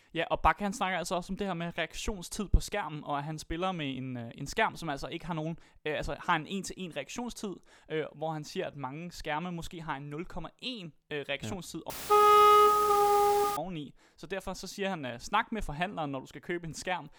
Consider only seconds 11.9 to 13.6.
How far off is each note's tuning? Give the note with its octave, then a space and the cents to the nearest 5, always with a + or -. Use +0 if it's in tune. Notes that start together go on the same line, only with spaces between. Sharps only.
G#4 +10
G#4 -25